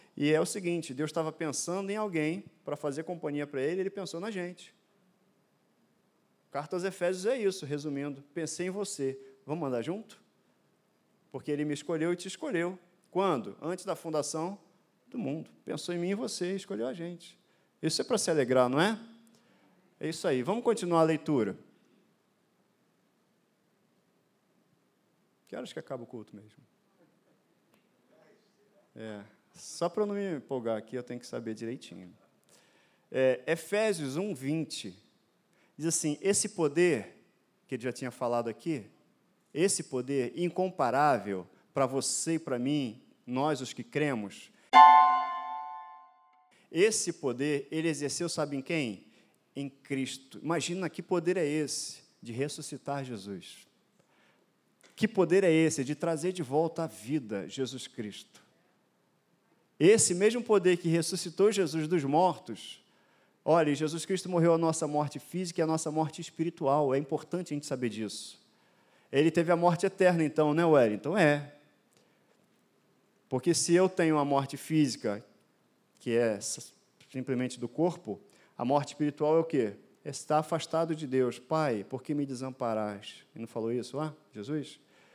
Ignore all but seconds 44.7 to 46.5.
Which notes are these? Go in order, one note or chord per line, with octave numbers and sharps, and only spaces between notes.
F5 F#5 A5 C6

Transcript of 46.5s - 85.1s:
esse poder ele exerceu, sabe em quem? Em Cristo. Imagina que poder é esse de ressuscitar Jesus. Que poder é esse de trazer de volta à vida Jesus Cristo? Esse mesmo poder que ressuscitou Jesus dos mortos. Olha, Jesus Cristo morreu a nossa morte física e a nossa morte espiritual. É importante a gente saber disso. Ele teve a morte eterna, então, né, Wellington? É. Porque se eu tenho uma morte física, que é simplesmente do corpo, a morte espiritual é o quê? Está afastado de Deus. Pai, por que me desamparaste? Ele não falou isso lá, Jesus?